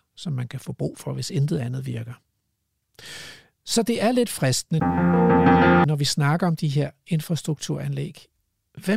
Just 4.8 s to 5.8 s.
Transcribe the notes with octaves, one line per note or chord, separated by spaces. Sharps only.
F2
F3
A#3
F2
F2
F3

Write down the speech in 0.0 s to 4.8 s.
som man kan få brug for, hvis intet andet virker. Så det er lidt fristende,